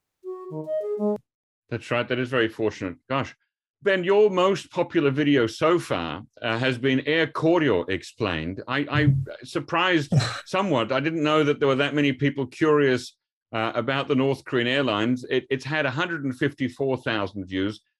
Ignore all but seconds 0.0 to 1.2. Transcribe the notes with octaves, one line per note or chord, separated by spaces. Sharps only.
F#4
D#3
D#5
G#4
G#3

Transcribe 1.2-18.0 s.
That's right. That is very fortunate. Gosh. Ben, your most popular video so far uh, has been Air Koryo Explained. I, I surprised somewhat. I didn't know that there were that many people curious uh, about the North Korean Airlines. It, it's had 154,000 views.